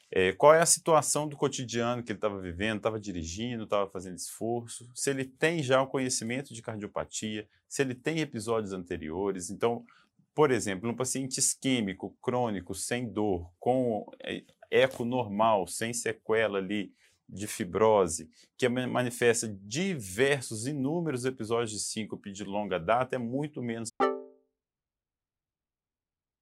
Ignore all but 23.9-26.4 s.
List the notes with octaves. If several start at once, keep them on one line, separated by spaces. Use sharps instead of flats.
C4 G4 A4 D5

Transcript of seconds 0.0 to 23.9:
É, qual é a situação do cotidiano que ele estava vivendo? Estava dirigindo, estava fazendo esforço? Se ele tem já o conhecimento de cardiopatia? Se ele tem episódios anteriores? Então, por exemplo, um paciente isquêmico, crônico, sem dor, com é, eco normal, sem sequela ali, de fibrose, que manifesta diversos, inúmeros episódios de síncope de longa data, é muito menos